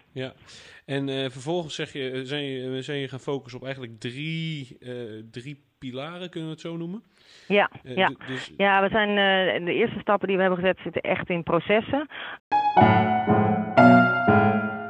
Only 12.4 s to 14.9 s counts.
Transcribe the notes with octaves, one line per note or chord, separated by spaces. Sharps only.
G#5
A2 F#3 F#5
A2 F3 G#3
B2 F#3 F5
A2 G#3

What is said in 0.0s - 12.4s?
ja. En uh, vervolgens zeg je, zijn, je, zijn je gaan focussen op eigenlijk drie, uh, drie pilaren, kunnen we het zo noemen? Ja, uh, ja. Dus... ja we zijn, de eerste stappen die we hebben gezet zitten echt in processen.